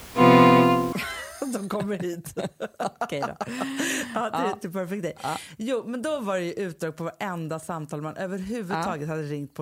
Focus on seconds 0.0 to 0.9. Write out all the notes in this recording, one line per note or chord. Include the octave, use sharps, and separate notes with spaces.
C3 F3 B3 F4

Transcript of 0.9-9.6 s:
som, som kommer hit. Okej då. Ja, det är perfekt dig. Jo, men då var det ju utdrag på varenda samtal man överhuvudtaget hade ringt på